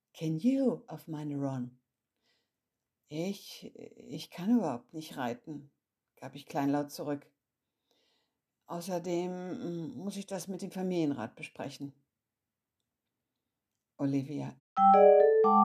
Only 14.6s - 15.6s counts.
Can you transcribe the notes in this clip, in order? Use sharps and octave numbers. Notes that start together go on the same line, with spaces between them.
G3 G5 E6
G#4 D5 D#5 F#5
A4
G#3 F#5 G5 A5 D6